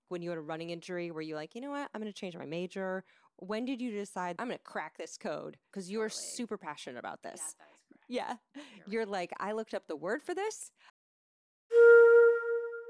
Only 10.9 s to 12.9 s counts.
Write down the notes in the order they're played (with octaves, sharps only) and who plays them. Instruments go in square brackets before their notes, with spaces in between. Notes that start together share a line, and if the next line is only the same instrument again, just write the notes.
[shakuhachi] A#4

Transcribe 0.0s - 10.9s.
When you had a running injury, were you like, you know what, I'm going to change my major? When did you decide I'm going to crack this code? Because you are Totally. super passionate about this. that is correct. Yeah. You're like, I looked up the word for this.